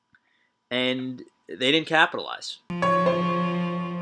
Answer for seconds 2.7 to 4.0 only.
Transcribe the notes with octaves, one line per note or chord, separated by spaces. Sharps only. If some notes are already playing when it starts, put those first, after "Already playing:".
Already playing: F3
C#5
C5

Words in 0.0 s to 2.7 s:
and they didn't capitalize.